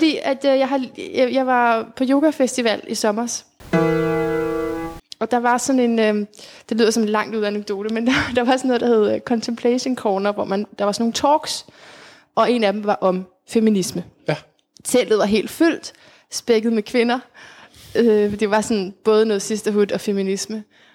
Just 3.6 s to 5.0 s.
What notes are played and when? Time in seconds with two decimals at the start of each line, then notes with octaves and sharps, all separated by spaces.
3.73 E3 A#4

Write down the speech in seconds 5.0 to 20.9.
og der var sådan en, øh, det lyder som en langt ud anekdote, men der, der var sådan noget, der hed øh, Contemplation Corner, hvor man, der var sådan nogle talks, og en af dem var om feminisme. Ja. Teltet var helt fyldt, spækket med kvinder. Øh, det var sådan både noget sisterhood og feminisme.